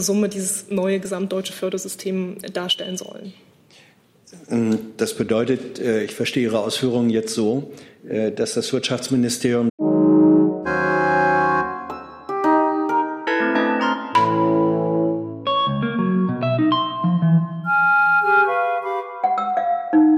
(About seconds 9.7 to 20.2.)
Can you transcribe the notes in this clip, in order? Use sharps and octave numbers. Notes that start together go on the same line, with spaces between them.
D#3 F#3 G#3 D#4
D#2 F#3 C#4 F#4 C5 G#5
E6
G4
D#4
A#4
E4 A4 B4 A5 G#6
A3 C4
A3 C#4 D4 B4 D#5 A5
C4 A#5 C6 F6
A2 E3 C#4 B5
C#5
C#2
A#3
F#3
B2
E5
D#4
C6
F3
E3
G#5 F6
G4 G#4 G#5 F6
B4 F5 C#6
G4 F5 B5 D6
F#5
E6
F5
D#4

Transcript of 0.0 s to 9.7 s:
Summe dieses neue gesamtdeutsche Fördersystem darstellen sollen. Ähm, das bedeutet, äh, ich verstehe Ihre Ausführungen jetzt so, äh, dass das Wirtschaftsministerium